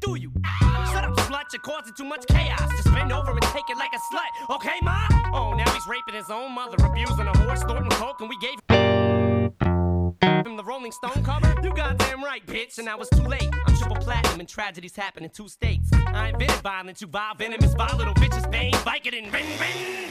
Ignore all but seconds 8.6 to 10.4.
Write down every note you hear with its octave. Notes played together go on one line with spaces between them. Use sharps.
F#2 A#2 A#3 G4 D5
B1 F2
D#3 F#3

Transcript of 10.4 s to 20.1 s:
him the Rolling Stone cover? You goddamn right, bitch, and now it's too late. I'm triple platinum and tragedies happen in two states. I invented violence, you vile venomous, vile little bitches, bang, Vicodin, ring, ring,